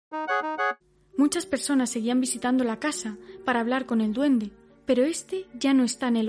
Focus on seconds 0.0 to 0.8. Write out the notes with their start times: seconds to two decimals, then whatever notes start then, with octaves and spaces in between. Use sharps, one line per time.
0.12 D#4
0.28 G#4 C#5 F#5
0.42 D#4
0.58 G#4 C#5 F#5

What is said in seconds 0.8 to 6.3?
Muchas personas seguían visitando la casa para hablar con el duende, pero este ya no está en el